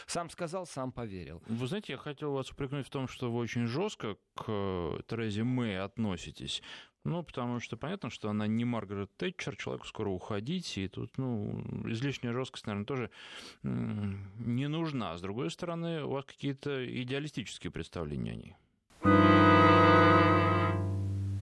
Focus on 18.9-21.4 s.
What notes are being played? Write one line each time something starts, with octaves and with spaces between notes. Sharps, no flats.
G2 D#3 F3 D#4 E4 B4 D#6